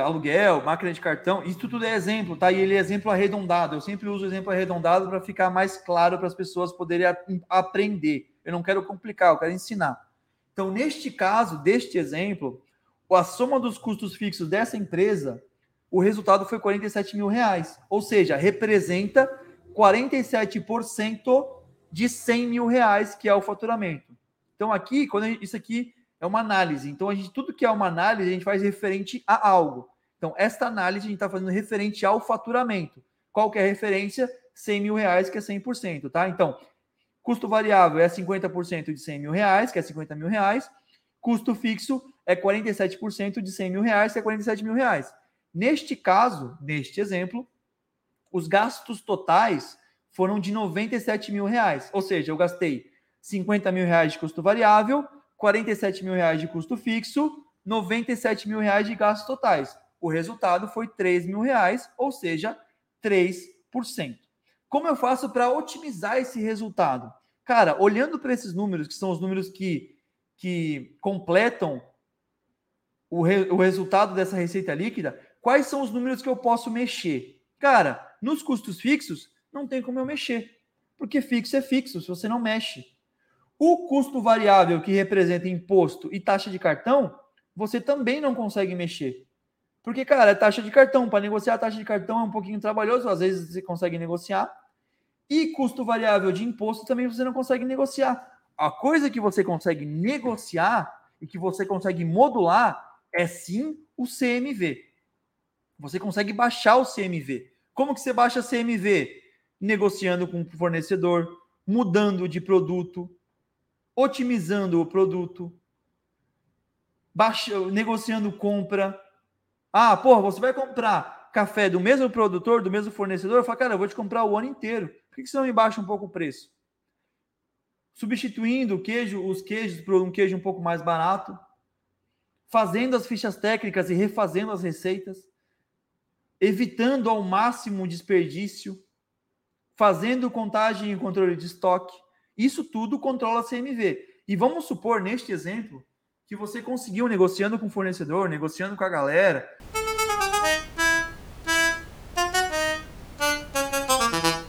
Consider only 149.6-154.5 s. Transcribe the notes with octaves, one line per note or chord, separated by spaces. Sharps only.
A4
A4
A4
G#4
G4
G#4
D#4
E4
E4
F4
F#4
D#4
D4
C#4
C#4
C4
A#3
E3
E3